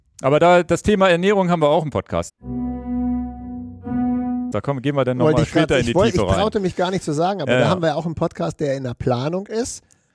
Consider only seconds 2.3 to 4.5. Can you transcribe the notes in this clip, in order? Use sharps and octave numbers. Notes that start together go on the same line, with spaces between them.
C2 C3 B3
C2 B2
F#2
D2 C3 B3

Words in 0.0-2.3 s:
aber da das Thema Ernährung haben wir auch im Podcast.